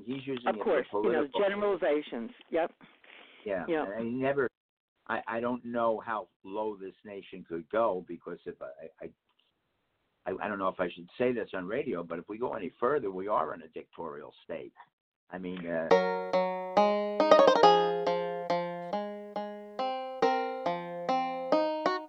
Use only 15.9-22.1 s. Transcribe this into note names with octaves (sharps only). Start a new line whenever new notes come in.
F#3 A#4
F#3
G#3
D#4
D#5
C#5
C5
A#4
F3 G#4
F3
F3
G#3
G#3
C4
C4 A#4
F3
C4
D#4
F#4